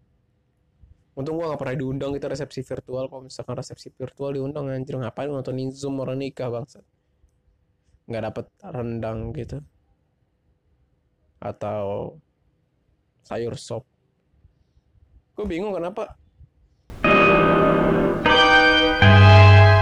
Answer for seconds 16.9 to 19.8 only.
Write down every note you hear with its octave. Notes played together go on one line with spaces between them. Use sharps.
A#2 E3 G3 D#5
D#4 B4 G5 D6 G6
G2 G#4 E5 G5 G#5 C6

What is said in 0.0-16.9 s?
Untung gua gak pernah diundang kita resepsi virtual. Kalau misalkan resepsi virtual diundang anjir ngapain nontonin zoom orang nikah bangsa nggak dapet rendang gitu. Atau sayur sop. Gue bingung kenapa